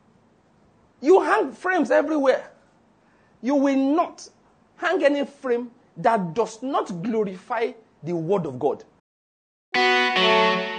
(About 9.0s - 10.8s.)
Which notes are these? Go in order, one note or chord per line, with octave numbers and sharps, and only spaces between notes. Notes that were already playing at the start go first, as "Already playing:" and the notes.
B3 F#4
F#3 A3